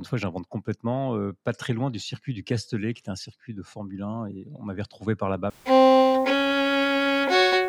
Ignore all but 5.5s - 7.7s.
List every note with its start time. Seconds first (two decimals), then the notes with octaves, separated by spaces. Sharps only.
5.66 C4
6.26 C#4
7.29 F#4 C#5